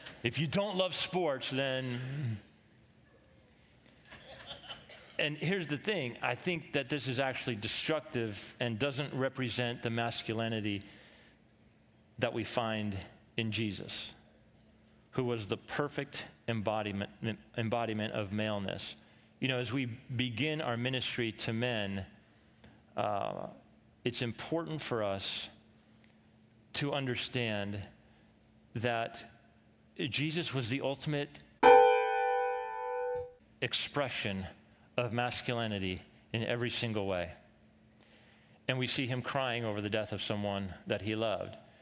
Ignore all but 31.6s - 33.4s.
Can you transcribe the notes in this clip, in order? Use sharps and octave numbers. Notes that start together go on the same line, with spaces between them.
A4 B4 G5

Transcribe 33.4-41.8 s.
expression of masculinity in every single way. And we see him crying over the death of someone that he loved.